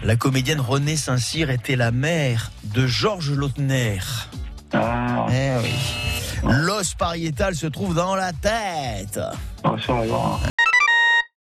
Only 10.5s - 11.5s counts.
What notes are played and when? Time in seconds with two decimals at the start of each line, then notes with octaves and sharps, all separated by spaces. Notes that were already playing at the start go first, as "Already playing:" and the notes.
10.59 A#5
10.66 E6
10.73 B5
10.80 D6
10.88 A#5